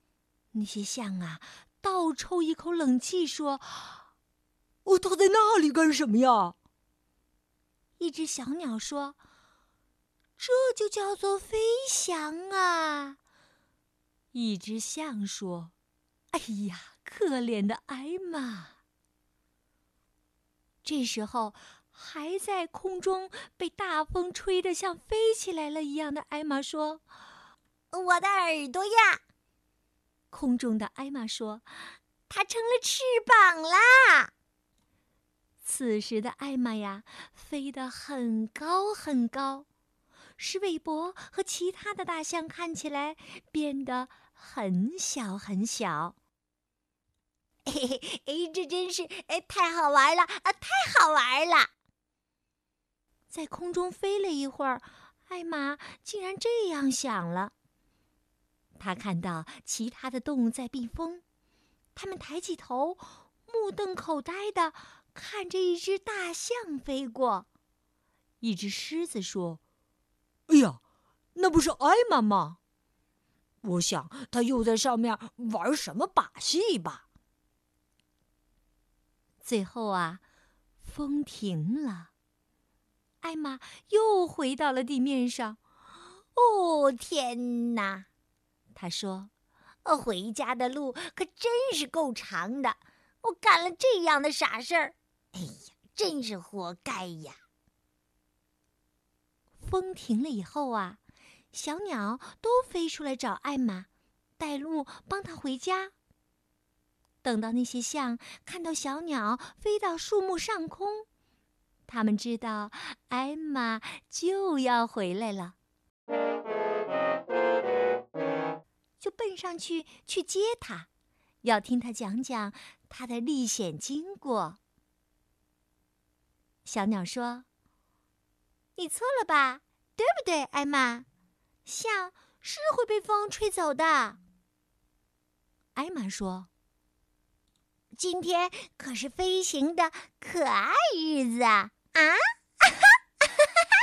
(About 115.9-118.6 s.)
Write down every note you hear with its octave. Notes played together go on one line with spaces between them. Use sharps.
G#3 A#3 D4
F3 G#3 A3 B3 G#4 A4
E2 C#3 F#3 C4 D#5
E2 A#3 F4 A4 C5
D2 A#2 G#3 F#4 B4
D#3 E3 C#4